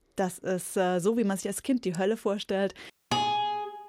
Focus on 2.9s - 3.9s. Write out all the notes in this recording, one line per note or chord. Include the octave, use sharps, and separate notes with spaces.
G#4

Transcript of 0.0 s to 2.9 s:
das ist äh, so, wie man sich als Kind die Hölle vorstellt,